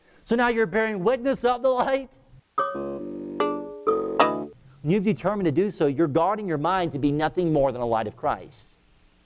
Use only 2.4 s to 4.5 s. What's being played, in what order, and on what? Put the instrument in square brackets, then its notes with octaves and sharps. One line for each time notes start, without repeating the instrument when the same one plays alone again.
[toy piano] C#5 D6 D#6
[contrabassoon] C#2
G1
[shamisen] D4 [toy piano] G#4
[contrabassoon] F#1 [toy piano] A4 D#6
[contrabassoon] D2 [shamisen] E3 D#5 A5